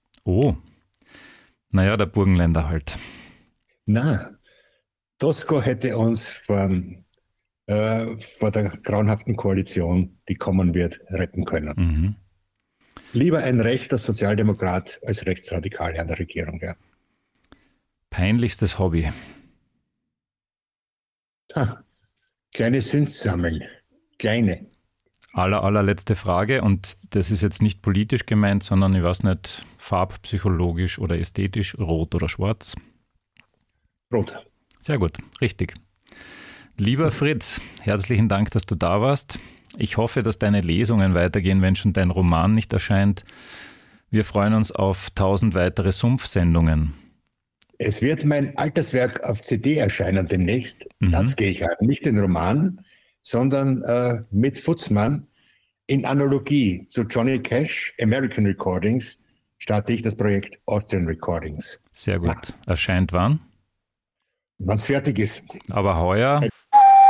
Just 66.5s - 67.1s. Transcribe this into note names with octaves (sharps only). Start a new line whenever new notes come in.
G#5
G5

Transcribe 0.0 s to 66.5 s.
Oh, naja, der Burgenländer halt. Na, Dosko hätte uns von, äh, vor der grauenhaften Koalition, die kommen wird, retten können. Mhm. Lieber ein rechter Sozialdemokrat als Rechtsradikale an der Regierung, ja. Peinlichstes Hobby? Ha, kleine Sünd sammeln. Kleine. Aller, allerletzte Frage, und das ist jetzt nicht politisch gemeint, sondern ich weiß nicht, farbpsychologisch oder ästhetisch, rot oder schwarz? Rot. Sehr gut, richtig. Lieber Fritz, herzlichen Dank, dass du da warst. Ich hoffe, dass deine Lesungen weitergehen, wenn schon dein Roman nicht erscheint. Wir freuen uns auf tausend weitere Sumpfsendungen. Es wird mein Alterswerk auf CD erscheinen demnächst. Mhm. Das gehe ich an. Nicht den Roman, sondern äh, mit Futzmann in Analogie zu Johnny Cash, American Recordings, starte ich das Projekt Austrian Recordings. Sehr gut. Erscheint wann? Wann es fertig ist. Aber heuer,